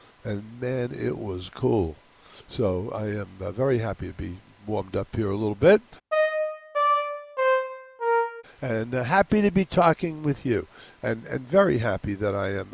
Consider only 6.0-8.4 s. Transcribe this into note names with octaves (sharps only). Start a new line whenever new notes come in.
D#5
D5
C5
A#4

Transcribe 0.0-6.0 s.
and man, it was cool. So I am uh, very happy to be warmed up here a little bit,